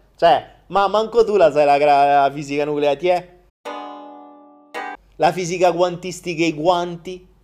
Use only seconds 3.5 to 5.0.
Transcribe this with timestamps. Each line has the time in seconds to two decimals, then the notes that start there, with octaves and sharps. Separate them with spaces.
3.65 B2 G#3 B3 D4
4.74 G#3 B3 D4 G4